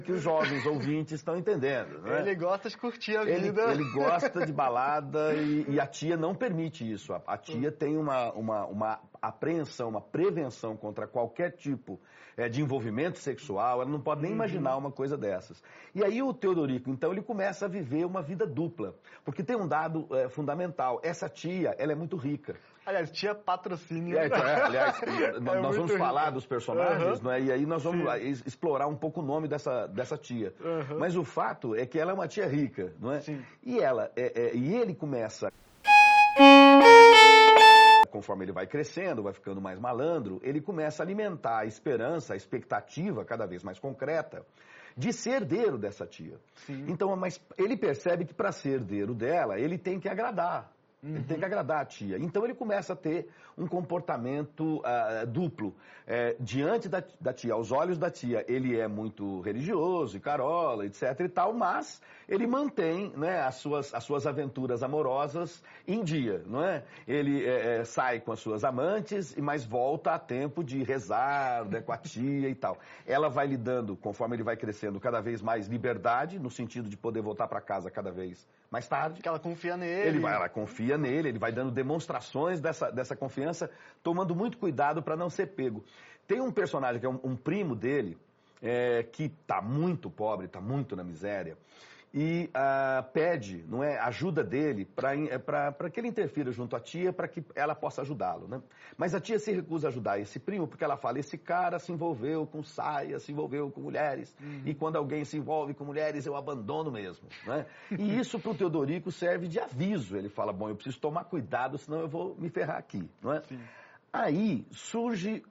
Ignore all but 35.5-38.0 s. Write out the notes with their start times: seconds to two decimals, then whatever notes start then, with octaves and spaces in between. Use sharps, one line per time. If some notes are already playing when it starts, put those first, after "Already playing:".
35.87 G#5
36.38 C#4
36.82 A#4
37.15 A4
37.59 A5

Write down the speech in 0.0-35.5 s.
que os jovens ouvintes estão entendendo. É? Ele gosta de curtir a ele, vida. Ele gosta de balada e, e, a tia não permite isso. A, a tia tem uma, uma, uma apreensão, uma prevenção contra qualquer tipo é, de envolvimento sexual. Ela não pode nem uhum. imaginar uma coisa dessas. E aí o Teodorico, então, ele começa a viver uma vida dupla. Porque tem um dado é, fundamental. Essa tia, ela é muito rica. Aliás, tia patrocínio. É, então, é, aliás, é nós vamos rica. falar dos personagens, uhum. não é? E aí nós vamos Sim. explorar um pouco o nome dessa, dessa tia. Uhum. Mas o fato é que ela é uma tia rica, não é? Sim. E ela, é, é, e ele começa,